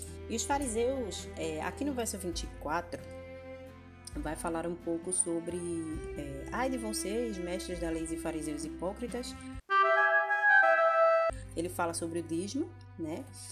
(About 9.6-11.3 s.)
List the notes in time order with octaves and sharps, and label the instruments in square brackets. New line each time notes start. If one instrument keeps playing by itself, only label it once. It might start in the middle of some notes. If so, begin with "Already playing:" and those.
[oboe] G4
E5
G#5
G#5
G5
E5
E5